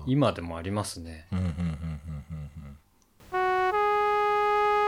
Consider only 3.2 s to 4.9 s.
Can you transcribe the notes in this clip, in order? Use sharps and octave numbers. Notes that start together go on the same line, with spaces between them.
F#4
G#4